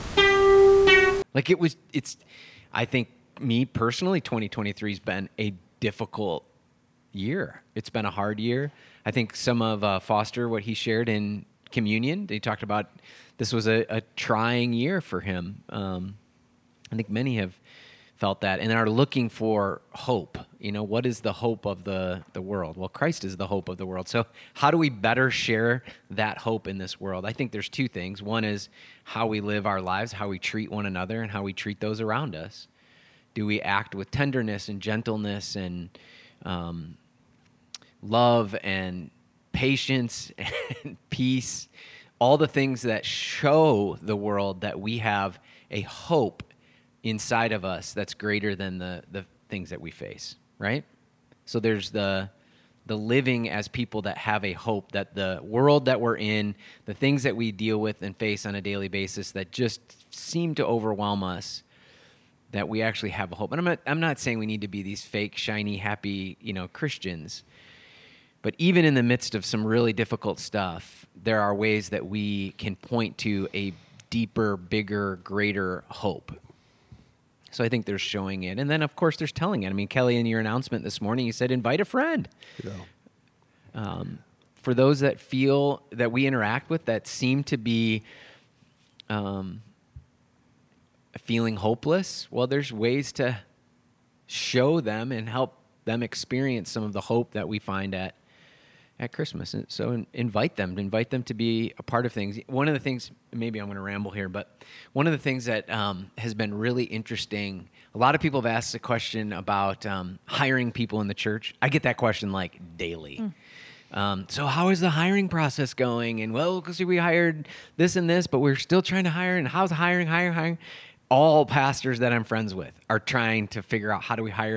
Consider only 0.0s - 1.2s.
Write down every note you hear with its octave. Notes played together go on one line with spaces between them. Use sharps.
G4
F#4